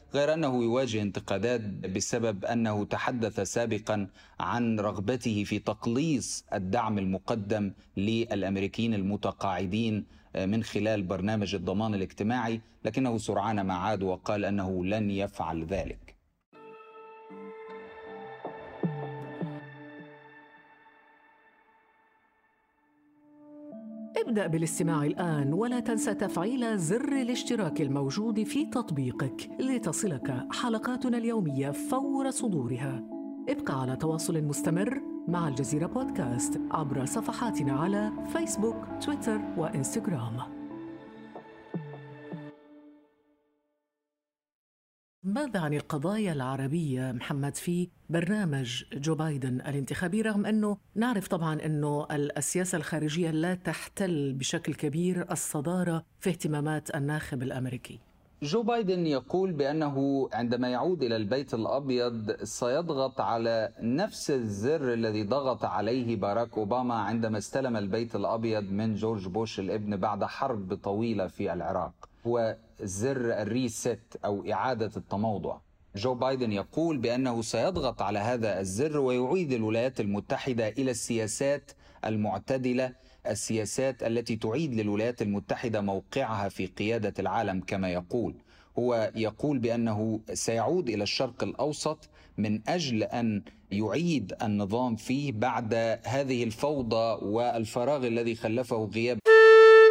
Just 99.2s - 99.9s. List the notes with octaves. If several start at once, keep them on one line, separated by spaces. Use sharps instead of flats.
A4